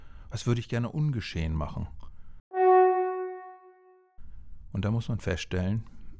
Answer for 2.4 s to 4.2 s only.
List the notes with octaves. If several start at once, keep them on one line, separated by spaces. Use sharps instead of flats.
F#4